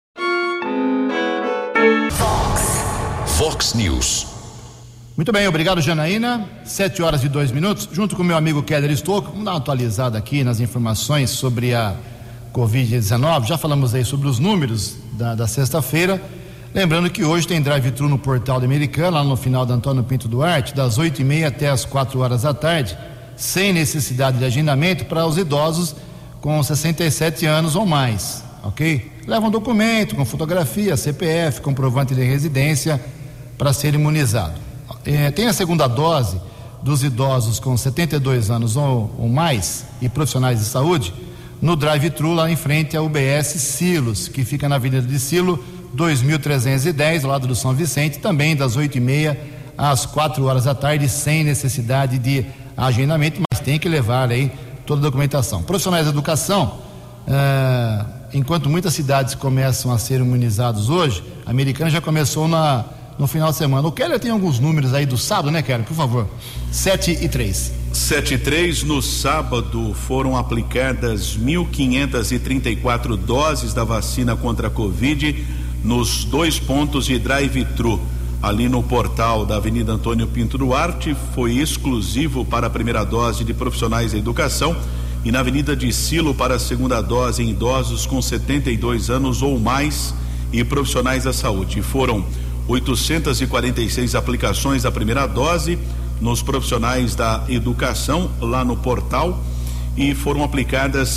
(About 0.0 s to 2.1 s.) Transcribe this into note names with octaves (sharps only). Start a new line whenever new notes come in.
F4 F5 C#6
G#3 B3 C4 A5
B3 E4 C#5 F#5
A4 B4
A3 D4 A4 G#5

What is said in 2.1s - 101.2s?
Fox. Fox News. Muito bem, obrigado, Janaína. Sete horas e dois minutos. Junto com meu amigo Keller Stocco, vamos dar uma atualizada aqui nas informações sobre a Covid-19. Já falamos aí sobre os números da, da sexta-feira. Lembrando que hoje tem drive-thru no portal da Americana, lá no final da Antônio Pinto Duarte, das oito e meia até as quatro horas da tarde sem necessidade de agendamento para os idosos com 67 anos ou mais, ok? Leva um documento com fotografia, CPF, comprovante de residência para ser imunizado. É, tem a segunda dose dos idosos com 72 anos ou, ou mais e profissionais de saúde no drive-thru lá em frente à UBS Silos, que fica na Avenida de Silo, 2310, ao lado do São Vicente, também das 8h30 às 4 horas da tarde, sem necessidade de agendamento, mas tem que levar aí toda a documentação. Profissionais de educação, eh, enquanto muitas cidades começam a ser imunizados hoje, a americana já começou na, no final de semana. O Keller tem alguns números aí do sábado, né, Keller? Por favor. 7 e 3. 7 e 3, no sábado foram aplicadas 1.534 doses da vacina contra a Covid nos dois pontos de drive-thru. Ali no portal da Avenida Antônio Pinto Duarte, foi exclusivo para a primeira dose de profissionais da educação e na Avenida de Silo para a segunda dose em idosos com 72 anos ou mais e profissionais da saúde. Foram 846 aplicações da primeira dose nos profissionais da educação lá no portal e foram aplicadas